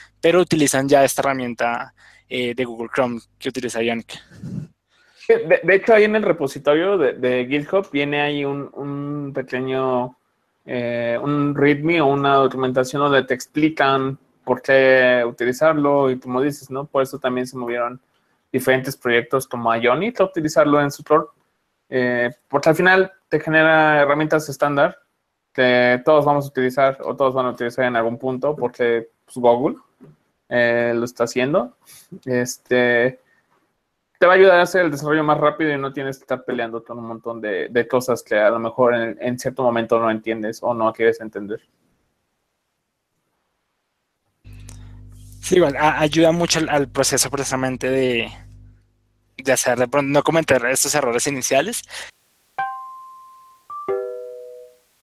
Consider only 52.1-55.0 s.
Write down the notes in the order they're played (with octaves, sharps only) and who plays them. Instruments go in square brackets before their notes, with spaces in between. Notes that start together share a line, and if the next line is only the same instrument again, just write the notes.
[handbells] G5 G6 [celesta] C6
[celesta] D6
[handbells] G4 [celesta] B4 D#5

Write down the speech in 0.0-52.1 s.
Pero utilizan ya esta herramienta eh, de Google Chrome que utiliza Yannick. De, hecho, ahí en el repositorio de, GitHub viene ahí un, pequeño, eh, un README o una documentación donde te explican por qué utilizarlo y como dices, ¿no? Por eso también se movieron diferentes proyectos como Ionic a utilizarlo en su eh, porque al final te genera herramientas estándar que todos vamos a utilizar o todos van a utilizar en algún punto porque pues, Google eh, lo está haciendo. Este te va a ayudar a hacer el desarrollo más rápido y no tienes que estar peleando con un montón de, cosas que a lo mejor en, cierto momento no entiendes o no quieres entender. Sí, igual, ayuda mucho al, proceso precisamente de, de hacer, de pronto, no cometer estos errores iniciales.